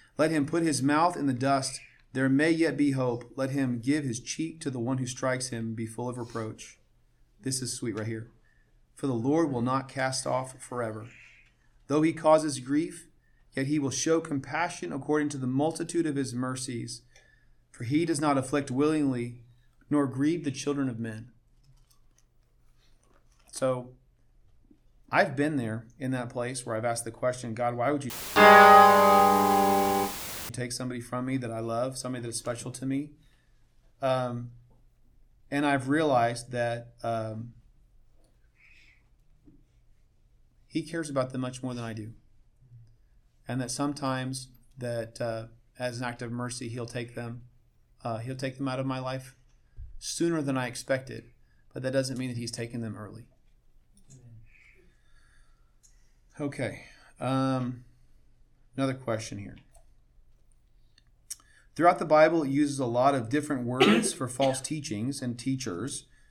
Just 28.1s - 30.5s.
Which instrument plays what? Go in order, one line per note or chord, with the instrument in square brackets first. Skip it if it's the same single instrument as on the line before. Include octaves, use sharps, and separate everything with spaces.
[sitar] G2 G#3